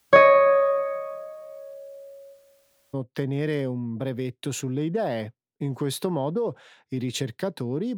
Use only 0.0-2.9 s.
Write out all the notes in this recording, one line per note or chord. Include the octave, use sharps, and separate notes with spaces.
C#5 D#5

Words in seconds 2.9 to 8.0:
ottenere un brevetto sulle idee? In questo modo i ricercatori